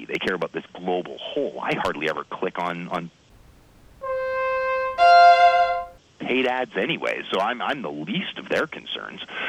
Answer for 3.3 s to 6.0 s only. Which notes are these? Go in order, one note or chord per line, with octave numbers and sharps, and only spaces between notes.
C5
C5 F5